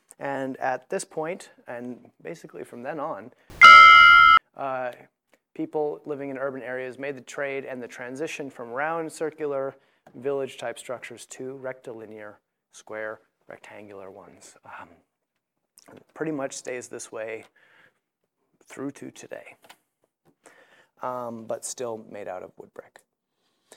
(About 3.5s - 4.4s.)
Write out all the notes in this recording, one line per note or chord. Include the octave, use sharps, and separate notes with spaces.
E6 F6 C7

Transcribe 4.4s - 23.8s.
uh, people living in urban areas made the trade and the transition from round, circular, village-type structures to rectilinear, square, rectangular ones. Um, pretty much stays this way through to today, um, but still made out of wood brick.